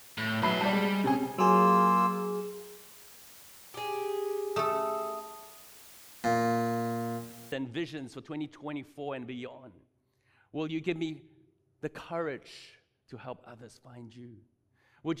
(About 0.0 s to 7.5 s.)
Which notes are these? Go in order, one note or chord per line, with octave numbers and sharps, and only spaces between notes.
A2
B1 B4 E5 B5 C7
G3 D5 A5
G#3
C3 C#4 G#4
F#3 A#3 F4 G#4 E6
G4 G#4
A3 A4 D#6
A#2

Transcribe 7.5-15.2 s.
and visions for 2024 and beyond? Will you give me the courage to help others find you? Would